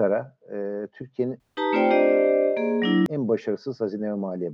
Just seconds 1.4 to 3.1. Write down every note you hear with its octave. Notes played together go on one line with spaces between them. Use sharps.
D#4 G4 B4 A5 A#5
A3 C4 F4 C5 D5 G5
D4 G4 C5 D5 D#5
A#3 G#4
F#3 D4 E4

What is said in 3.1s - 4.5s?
en başarısız Hazine ve Maliye